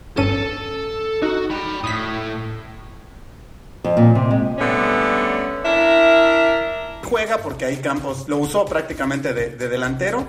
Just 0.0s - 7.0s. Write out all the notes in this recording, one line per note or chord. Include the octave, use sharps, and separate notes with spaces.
G1 C#4 A4 A5 D#7
D#4 F#4
G5 B5
A2 D#6 B6
F2
A#2
C3
G#3
D3 G3 A3 B3 C#4
D4 E4 A#4 E5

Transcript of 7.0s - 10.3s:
juega porque ahí Campos lo usó prácticamente de, de delantero.